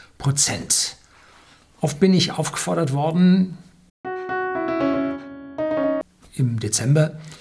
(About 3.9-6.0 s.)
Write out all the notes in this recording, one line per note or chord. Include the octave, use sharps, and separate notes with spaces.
F#4
F#4
E4
E4
C#4
C#4
D#4
D#4
C#4
D#4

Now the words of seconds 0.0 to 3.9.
Prozent. Oft bin ich aufgefordert worden,